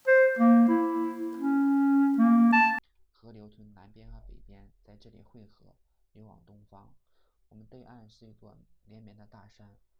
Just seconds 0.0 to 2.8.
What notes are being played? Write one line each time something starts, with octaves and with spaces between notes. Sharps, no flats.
C5
A#3
E4
C#4
A#3
A5